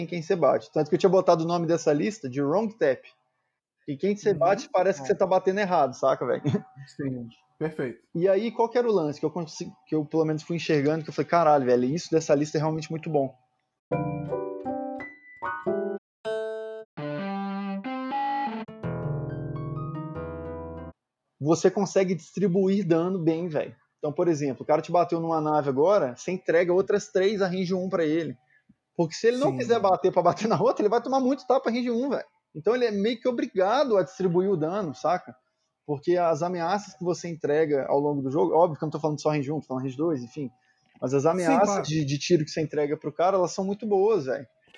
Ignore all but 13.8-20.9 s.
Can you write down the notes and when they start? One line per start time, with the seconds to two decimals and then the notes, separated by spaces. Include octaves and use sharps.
13.91 F1 D3 B4 F5 D7
14.28 D4 F#4 G4 B4
14.65 C4 D4
15.00 B6
15.42 A#5 C6 C#6 D#6 F#6
15.66 G3 G#3 F4 G4 E5
16.25 A3
16.98 D3 D4
17.18 G3
17.85 C4
18.11 D4 G#5
18.46 A3 A#3
18.68 A3
18.83 E1
19.03 D3
19.29 G6
19.55 C#6
19.76 D#6
19.94 D#4
20.15 E2
20.45 B3
20.77 C4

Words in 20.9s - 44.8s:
Você consegue distribuir dano bem, velho. Então, por exemplo, o cara te bateu numa nave agora, você entrega outras três a range 1 pra ele. Porque se ele não Sim. quiser bater pra bater na outra, ele vai tomar muito tapa range 1, velho. Então ele é meio que obrigado a distribuir o dano, saca? Porque as ameaças que você entrega ao longo do jogo, óbvio que eu não tô falando só range 1, tô falando range 2, enfim. Mas as ameaças claro. de, de tiro que você entrega pro cara, elas são muito boas, velho.